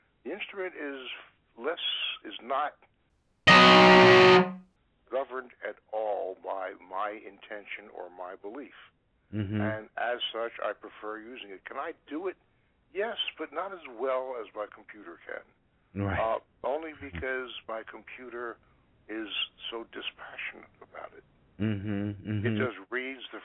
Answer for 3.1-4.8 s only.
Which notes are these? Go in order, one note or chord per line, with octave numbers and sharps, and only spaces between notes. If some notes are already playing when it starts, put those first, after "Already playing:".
F#3 D#5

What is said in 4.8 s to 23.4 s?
governed at all by my intention or my belief. Mhm. And as such, I prefer using it. Can I do it? Yes, but not as well as my computer can. right Uh, only because my computer is so dispassionate about it. mhm mhm It just reads the